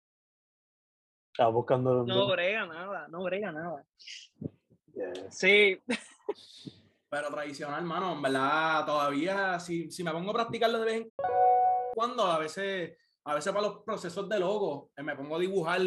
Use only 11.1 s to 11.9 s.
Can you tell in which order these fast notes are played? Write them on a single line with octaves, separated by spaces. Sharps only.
C#5 F#5 B4